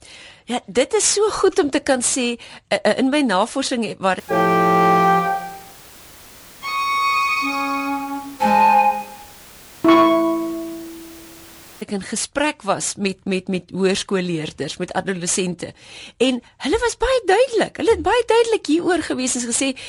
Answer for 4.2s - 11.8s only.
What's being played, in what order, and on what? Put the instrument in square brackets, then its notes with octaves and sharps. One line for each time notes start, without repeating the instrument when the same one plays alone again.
[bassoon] A2 [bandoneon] F3 G4 [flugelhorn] G5
[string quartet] C#6 D#6
[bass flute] C#4
[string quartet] G#3 [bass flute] C5 [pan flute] G#5 [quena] A5
[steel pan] E4 C#6